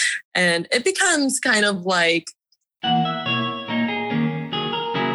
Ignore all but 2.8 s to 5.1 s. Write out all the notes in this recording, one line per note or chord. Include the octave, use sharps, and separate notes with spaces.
E2 B2 A#3 E4 F#5
E5
B2 A#3 E4 C#5
A#2 A#3 D#4 A#4
G#4
F#2 D#3 A#3 C#4
D#2 D#3 F#3 G#4
A#4
C#3 F#3 A#3 E4 G#4